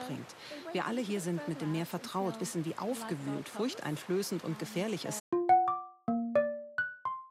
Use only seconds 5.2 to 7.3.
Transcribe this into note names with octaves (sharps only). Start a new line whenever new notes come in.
F4
F#5
D6
A#3
D5
F#6
C6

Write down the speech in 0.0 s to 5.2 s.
bringt. Wir alle hier sind mit dem Meer vertraut, wissen, wie aufgewühlt, furchteinflößend und gefährlich es